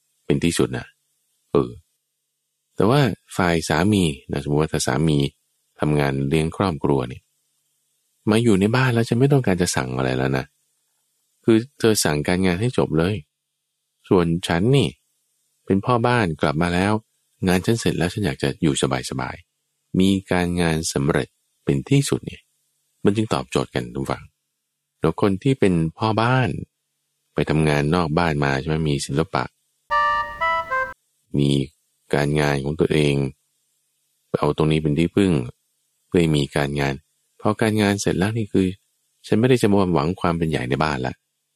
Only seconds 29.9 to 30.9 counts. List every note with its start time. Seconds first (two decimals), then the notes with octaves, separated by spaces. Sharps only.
29.91 D5 A#5
30.41 E5 B5
30.71 C5